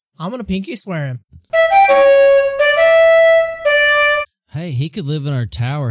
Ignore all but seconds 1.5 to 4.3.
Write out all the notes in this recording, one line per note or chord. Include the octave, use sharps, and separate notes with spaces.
E5
G5
C#5
D5
E5
D5